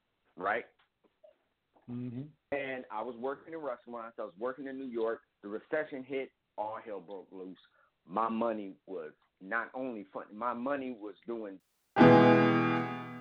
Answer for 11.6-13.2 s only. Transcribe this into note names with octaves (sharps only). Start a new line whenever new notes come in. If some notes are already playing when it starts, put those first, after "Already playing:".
B2 E3 G#3 G4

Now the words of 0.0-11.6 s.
right? Mm-hmm. And I was working in restaurants. I was working in New York. The recession hit. All hell broke loose. My money was not only fun. My money was doing